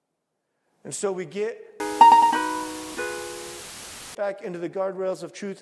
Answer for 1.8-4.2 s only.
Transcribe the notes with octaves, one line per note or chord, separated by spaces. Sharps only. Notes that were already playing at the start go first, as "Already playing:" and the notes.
Already playing: D#4 G#4 B4
A#5
A#5
A#5
D#4 F#4 B4 B5
F4 G#4 B4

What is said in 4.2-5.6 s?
back into the guardrails of truth